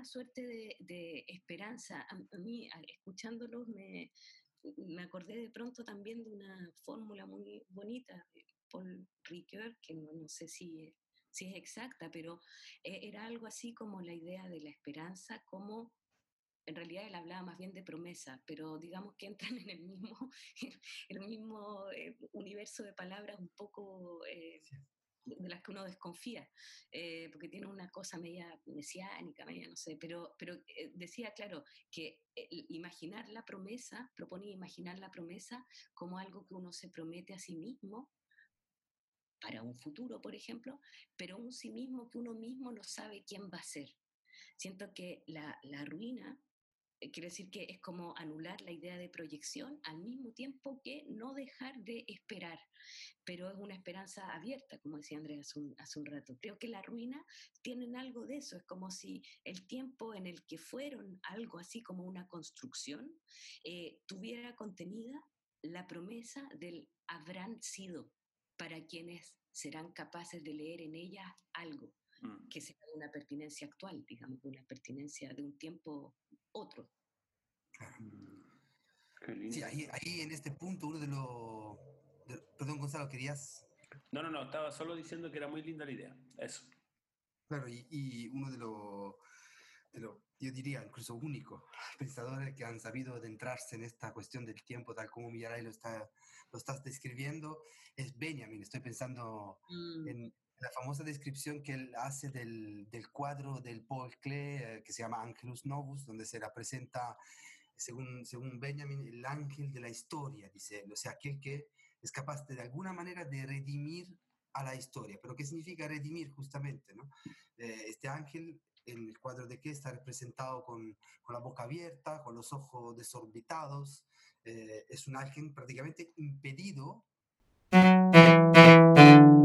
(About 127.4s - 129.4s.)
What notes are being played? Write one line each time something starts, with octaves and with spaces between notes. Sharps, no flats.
F#3
E3
E3
D3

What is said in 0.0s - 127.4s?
suerte de, esperanza. A, mí, escuchándolos, me, me, acordé de pronto también de una fórmula muy bonita de Paul Ricoeur, que no, sé si, si, es exacta, pero eh, era algo así como la idea de la esperanza como en realidad él hablaba más bien de promesa, pero digamos que entran en el mismo, el mismo eh, universo de palabras un poco eh, de las que uno desconfía, eh, porque tiene una cosa media mesiánica, media, no sé, pero, pero eh, decía, claro, que imaginar la promesa, proponía imaginar la promesa como algo que uno se promete a sí mismo para un futuro, por ejemplo, pero un sí mismo que uno mismo no sabe quién va a ser. Siento que la, ruina eh, quiere decir que es como anular la idea de proyección al mismo tiempo que no dejar de esperar, pero es una esperanza abierta, como decía Andrea hace un, hace rato. Creo que la ruina tienen algo de eso, es como si el tiempo en el que fueron algo así como una construcción eh, tuviera contenida la promesa del habrán sido para quienes serán capaces de leer en ella algo mm. que sea una pertinencia actual, digamos, una pertinencia de un tiempo otro. Sí, ahí, ahí en este punto uno de los... perdón, Gonzalo, ¿querías...? No, no, no, estaba solo diciendo que era muy linda la idea, eso. Claro, y, y uno de los, de lo, yo diría, incluso único, pensadores que han sabido adentrarse en esta cuestión del tiempo, tal como Millaray lo, está, lo estás describiendo, es Benjamin. Estoy pensando mm. en la famosa descripción que él hace del, del cuadro del Paul Klee, eh, que se llama Angelus Novus, donde se representa según, según Benjamin, el ángel de la historia, dice él, o sea, aquel que es capaz de, de alguna manera de redimir a la historia. Pero ¿qué significa redimir justamente? ¿no? Eh, este ángel el cuadro de que está representado con, con, la boca abierta, con los ojos desorbitados, eh, es un ángel prácticamente impedido,